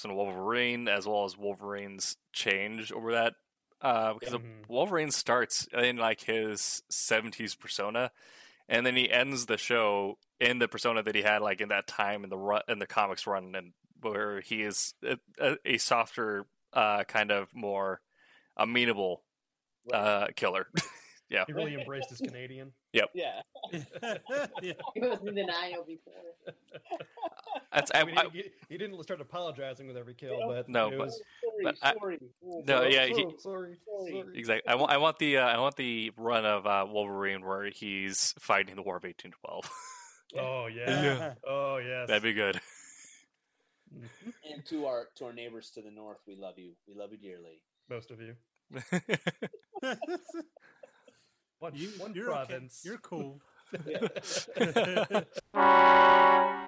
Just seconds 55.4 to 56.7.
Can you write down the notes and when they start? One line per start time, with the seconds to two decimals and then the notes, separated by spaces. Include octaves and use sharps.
55.56 G3 C#4 F#4 A#5 B5